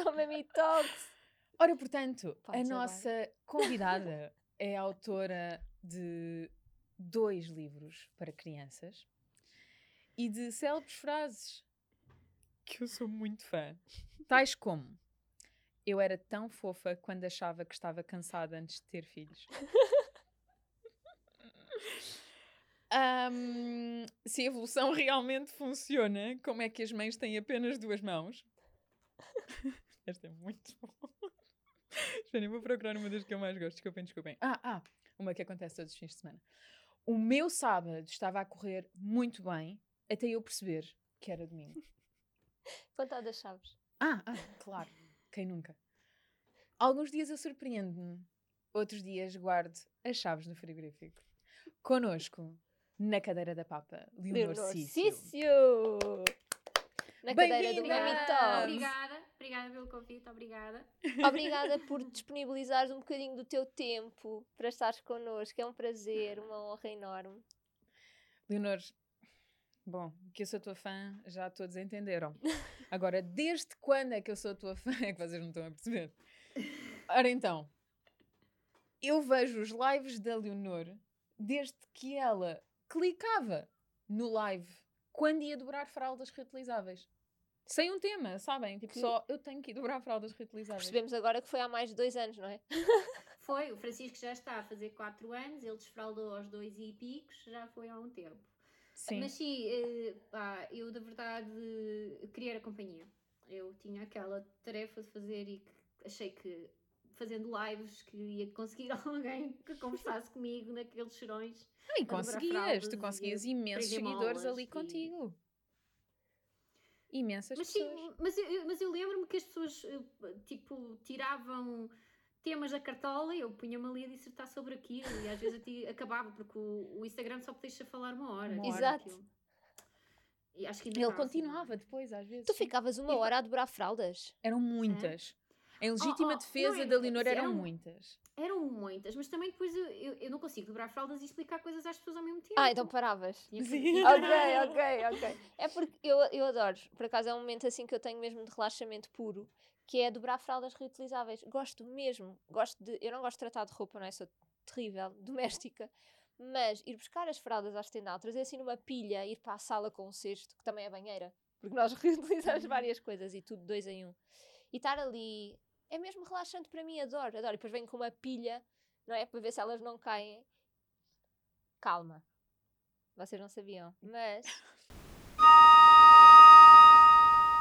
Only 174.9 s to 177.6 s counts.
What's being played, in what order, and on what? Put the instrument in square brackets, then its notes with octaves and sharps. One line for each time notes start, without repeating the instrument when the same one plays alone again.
[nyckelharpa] A#5 D#6